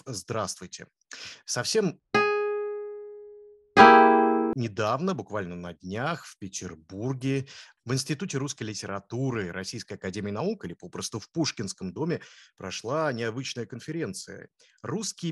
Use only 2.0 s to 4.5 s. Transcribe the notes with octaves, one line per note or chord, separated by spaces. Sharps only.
G#4
A#3 E4 G4 G#4